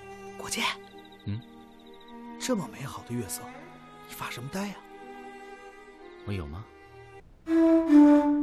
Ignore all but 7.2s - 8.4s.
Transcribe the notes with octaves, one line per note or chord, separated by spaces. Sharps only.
E4
D4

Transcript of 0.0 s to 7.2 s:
国建。这么美好的月色，你发什么呆呀？我有吗？